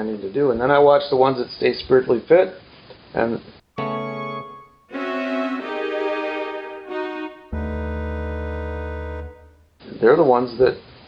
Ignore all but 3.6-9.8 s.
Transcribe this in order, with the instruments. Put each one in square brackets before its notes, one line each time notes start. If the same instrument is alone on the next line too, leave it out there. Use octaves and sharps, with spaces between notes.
[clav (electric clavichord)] C#3 A3 B3 [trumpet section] C#4 G#4 C#6
[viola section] C4 C#4 F#4 E5
D#4 G4 G#4 A#4 D#5
D#4 F#4
[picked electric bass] D#2 A3 [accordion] D3 D#4 B4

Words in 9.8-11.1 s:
they're the ones that